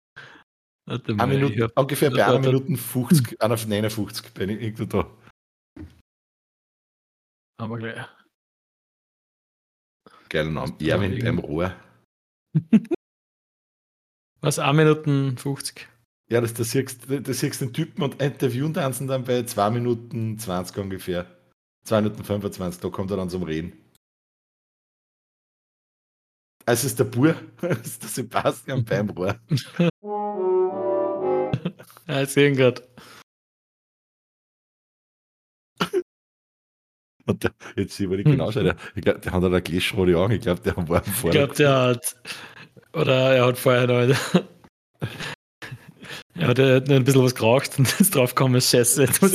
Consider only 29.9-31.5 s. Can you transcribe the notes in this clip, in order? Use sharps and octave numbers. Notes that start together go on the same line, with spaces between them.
G#3
F#3
A2 G3 D4 F#4 D5
G#2 D#3 C4 F#4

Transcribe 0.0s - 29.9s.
Eine Minute, ungefähr bei einer Minute 50, einer 59 bin ich irgendwo da. Aber gleich. Geiler Name. Erwin beim Rohr. Was? 1 Minuten 50? Ja, das, das, siehst, das siehst den Typen und interviewen tanzen dann bei 2 Minuten 20 ungefähr. 2 Minuten 25, da kommt er dann zum Reden. Es ist der Bur, es ist der Sebastian beim Rohr.